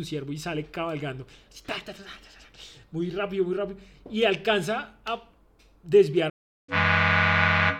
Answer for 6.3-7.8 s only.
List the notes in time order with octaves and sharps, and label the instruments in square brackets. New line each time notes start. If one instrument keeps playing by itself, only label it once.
[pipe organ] F#2 E3 G#3